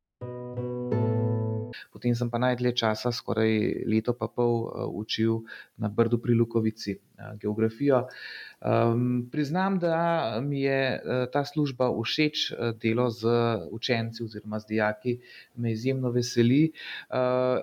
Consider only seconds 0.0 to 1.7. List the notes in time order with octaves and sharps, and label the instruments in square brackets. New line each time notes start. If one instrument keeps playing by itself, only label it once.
[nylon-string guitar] B2
B2
A2 A4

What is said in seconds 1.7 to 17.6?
potem sem pa najdlje časa, skoraj leto pa pol, eh, učil na Brdu pri Lukovici eh, geografijo. Um, priznam, da mi je ta služba všeč, delo z učenci oziroma z dijaki me izjemno veseli. Uh,